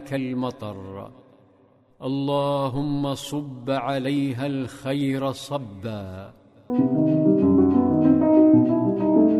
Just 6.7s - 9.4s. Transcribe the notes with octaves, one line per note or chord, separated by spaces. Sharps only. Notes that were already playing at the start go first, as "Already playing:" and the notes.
Already playing: B3
C3
D#3
D#3
G3
F#2
F#4
B3
D#3
C4
D#4
F#4
B2
E4
G3
D#4
A3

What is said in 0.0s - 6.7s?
كالمطر اللهم صب عليها الخير صبا.